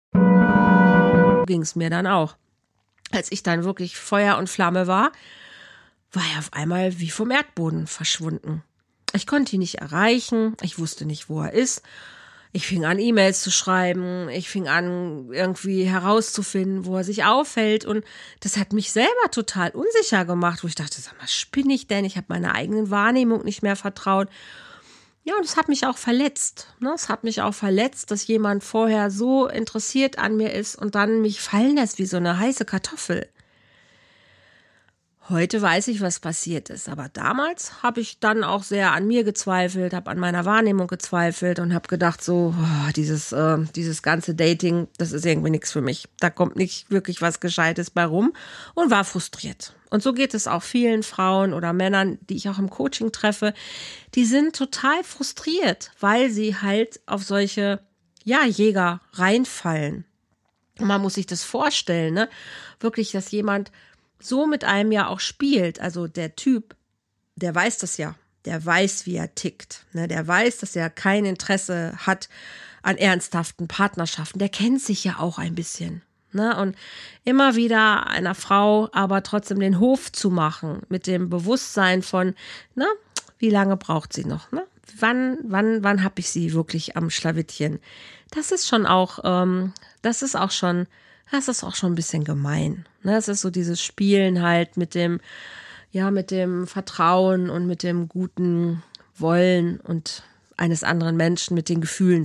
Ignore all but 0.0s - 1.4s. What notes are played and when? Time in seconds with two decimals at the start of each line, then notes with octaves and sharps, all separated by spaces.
0.14 F#3 G#3 A#3 D4 G4 B4
0.41 A3
0.49 G#3
0.55 G3 A3
0.67 F#3 G#3
0.94 F3 G3
1.13 F3 G3
1.29 G3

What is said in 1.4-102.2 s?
ging es mir dann auch. Als ich dann wirklich Feuer und Flamme war, war er auf einmal wie vom Erdboden verschwunden. Ich konnte ihn nicht erreichen, ich wusste nicht, wo er ist ich fing an, E-Mails zu schreiben. Ich fing an, irgendwie herauszufinden, wo er sich aufhält. Und das hat mich selber total unsicher gemacht, wo ich dachte, sag mal, spinne ich denn? Ich habe meiner eigenen Wahrnehmung nicht mehr vertraut. Ja, und es hat mich auch verletzt. Ne? Es hat mich auch verletzt, dass jemand vorher so interessiert an mir ist und dann mich fallen lässt wie so eine heiße Kartoffel. Heute weiß ich, was passiert ist, aber damals habe ich dann auch sehr an mir gezweifelt, habe an meiner Wahrnehmung gezweifelt und habe gedacht, so oh, dieses äh, dieses ganze Dating, das ist irgendwie nichts für mich. Da kommt nicht wirklich was Gescheites bei rum und war frustriert. Und so geht es auch vielen Frauen oder Männern, die ich auch im Coaching treffe, die sind total frustriert, weil sie halt auf solche ja Jäger reinfallen. Und man muss sich das vorstellen, ne? Wirklich, dass jemand so mit einem ja auch spielt. Also der Typ, der weiß das ja. Der weiß, wie er tickt. Ne? Der weiß, dass er kein Interesse hat an ernsthaften Partnerschaften. Der kennt sich ja auch ein bisschen. Ne? Und immer wieder einer Frau aber trotzdem den Hof zu machen, mit dem Bewusstsein von, ne, wie lange braucht sie noch? Ne? Wann, wann, wann hab ich sie wirklich am Schlawittchen? Das ist schon auch, ähm, das ist auch schon das ist auch schon ein bisschen gemein. Ne? Es ist so dieses Spielen halt mit dem, ja, mit dem Vertrauen und mit dem guten Wollen und eines anderen Menschen mit den Gefühlen